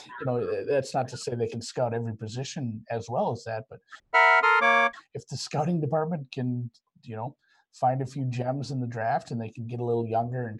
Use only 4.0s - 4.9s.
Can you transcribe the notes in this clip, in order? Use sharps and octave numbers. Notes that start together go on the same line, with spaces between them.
A#4 E5 F#5 B5 F6
A4 A#4 C6 D#6 F6
A#3 C#5 D6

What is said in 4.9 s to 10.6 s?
if the scouting department can, you know, find a few gems in the draft and they can get a little younger and